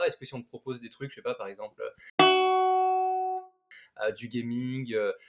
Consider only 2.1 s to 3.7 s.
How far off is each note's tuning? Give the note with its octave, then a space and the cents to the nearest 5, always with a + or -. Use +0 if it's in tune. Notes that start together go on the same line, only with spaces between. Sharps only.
F#4 +15